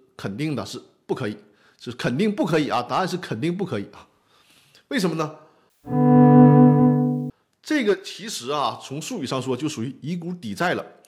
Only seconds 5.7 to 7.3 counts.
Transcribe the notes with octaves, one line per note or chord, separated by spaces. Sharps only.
D3 B3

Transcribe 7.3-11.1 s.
这个其实啊，从术语上说就属于以股抵债了，